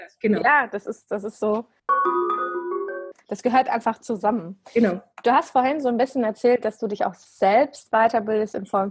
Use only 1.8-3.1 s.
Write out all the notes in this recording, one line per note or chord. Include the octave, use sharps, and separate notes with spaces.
C5 C#6
F4 D#6
G#4
D#6
C5
F4
G4
C#5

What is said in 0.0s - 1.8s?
Genau. Ja, das ist, das ist so,